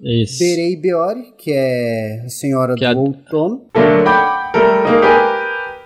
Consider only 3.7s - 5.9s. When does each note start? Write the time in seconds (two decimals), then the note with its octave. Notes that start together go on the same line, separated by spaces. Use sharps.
3.75 D3 F#3 A3 A#3 A4
4.06 F#5 G5 B5 D6 G6
4.54 G3 A3 A4 A#4
4.85 G#3 A#3 D#4
5.02 G4 A#4 B4 G#5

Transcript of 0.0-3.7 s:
Isso. Berei Beori, que é a Senhora Que do é a- Outono.